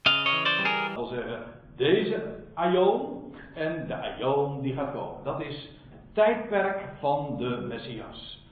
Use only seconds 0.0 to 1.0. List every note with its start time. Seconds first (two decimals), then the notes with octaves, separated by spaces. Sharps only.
0.06 C#3 D#5 F5
0.26 C#5 D#5
0.33 E3
0.45 C5 D5
0.59 G3
0.65 G#4 A#4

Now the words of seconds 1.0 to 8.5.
wil zeggen, deze aion en de Aion die gaat komen. Dat is het tijdperk van de Messias.